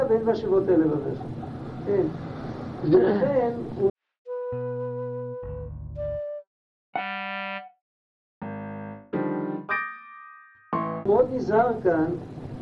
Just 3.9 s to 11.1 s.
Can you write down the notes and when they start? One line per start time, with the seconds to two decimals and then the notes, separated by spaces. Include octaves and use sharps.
4.27 B4
4.52 B2
5.43 G#1 D2
5.97 D5
6.96 G3 F#5
8.42 G#1
9.13 D3 D#3 F3 G3
9.69 D6 D#6 G6 A6 A#6 D7
10.73 A1 E3 C6 C#6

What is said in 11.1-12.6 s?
מאוד נזהר כאן,